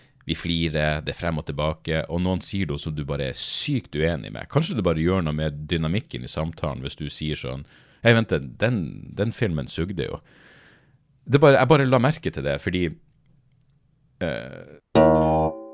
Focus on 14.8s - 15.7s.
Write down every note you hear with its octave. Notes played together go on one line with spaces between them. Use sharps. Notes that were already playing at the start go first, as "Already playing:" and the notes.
D#2